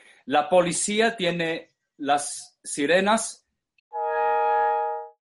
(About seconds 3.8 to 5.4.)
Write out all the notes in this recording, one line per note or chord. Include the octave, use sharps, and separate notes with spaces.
A#4 D#5 G#5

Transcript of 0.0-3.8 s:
La policía tiene las sirenas